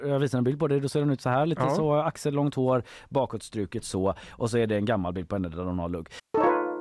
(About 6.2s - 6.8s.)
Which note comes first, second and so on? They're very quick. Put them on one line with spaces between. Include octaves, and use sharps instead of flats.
A4 D#4 C#5 F4 B4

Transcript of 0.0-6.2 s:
Jag visar en bild på det. Då ser hon ut så här. Lite Ja. så axellångt hår, bakåtstruket så. Och så är det en gammal bild på henne där hon har lugg.